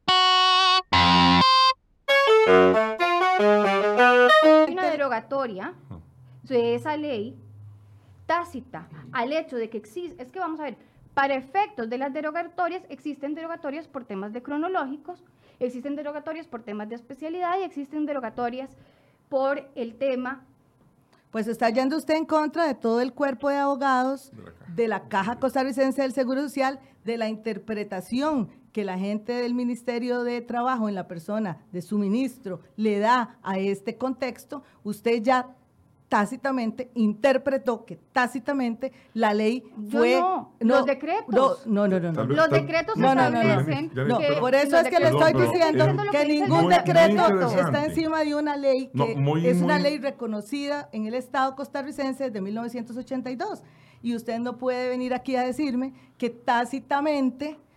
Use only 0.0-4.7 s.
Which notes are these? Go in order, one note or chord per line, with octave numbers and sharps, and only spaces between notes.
F#4
F2
C5
C#5
A4
F#2
A3
F4
F#4
G#3
G3
G#3
B3
D#5
D#4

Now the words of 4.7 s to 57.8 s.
Hay una derogatoria de esa ley tácita al hecho de que existe. Es que vamos a ver, para efectos de las derogatorias, existen derogatorias por temas de cronológicos, existen derogatorias por temas de especialidad y existen derogatorias por el tema pues está yendo usted en contra de todo el cuerpo de abogados de la Caja, Costarricense del Seguro Social, de la interpretación que la gente del Ministerio de Trabajo en la persona de su ministro le da a este contexto. Usted ya tácitamente interpretó que tácitamente la ley Yo fue no, los decretos. No, no, no, no. Tal vez- Los decretos No, no, no, no. establecen No, por eso es que le estoy No, diciendo es- que ningún Muy- decreto está encima de una ley No, que muy, es una muy- ley reconocida en el Estado costarricense desde 1982. Y usted no puede venir aquí a decirme que tácitamente